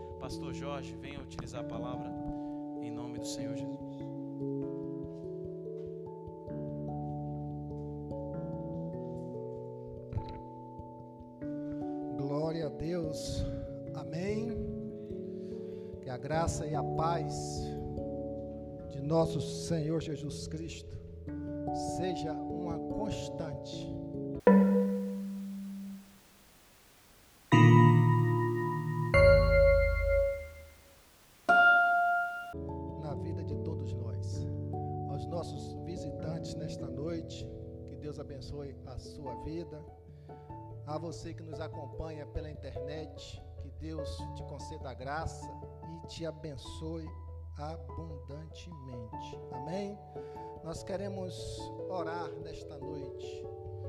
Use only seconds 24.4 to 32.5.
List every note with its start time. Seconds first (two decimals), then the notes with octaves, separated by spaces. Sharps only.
24.47 G3 B4
27.52 A#2 D3 D#3 F4 B5 A#6
29.14 G1 D#2 C#5 F6 C7
31.49 F5